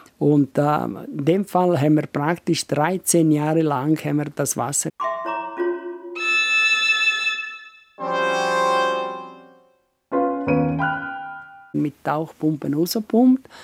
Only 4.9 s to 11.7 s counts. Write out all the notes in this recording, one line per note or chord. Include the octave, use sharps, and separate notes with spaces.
E5 G5 C6 D6
E4 C#5 A#5 D6
C#4 F4 F#4 C#5
E6 A6
F3 G3 C4 C#4 F#4 C5
C#4 F4 B4
D#2 B3 C#4 B4 D#7
G5 B5 F6 F#6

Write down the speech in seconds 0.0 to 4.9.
Und äh, in dem Fall haben wir praktisch 13 Jahre lang haben wir das Wasser